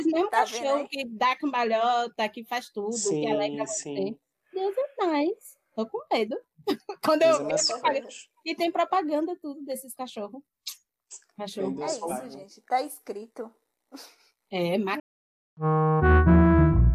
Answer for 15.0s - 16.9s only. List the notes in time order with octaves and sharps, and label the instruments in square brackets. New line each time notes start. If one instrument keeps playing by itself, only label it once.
[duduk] D#3
[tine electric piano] D#2 [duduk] F#4
[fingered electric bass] F3 [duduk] E4
[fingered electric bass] D#3
E1 A#1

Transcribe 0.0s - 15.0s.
Esses mesmos tá cachorros que dá cambalhota, que faz tudo, sim, que alegra sim. você. Deus é mais. Tô com medo. Quando eu, é eu, E tem propaganda tudo desses cachorros. Cachorro. É isso, gente. Tá escrito. É, Mac...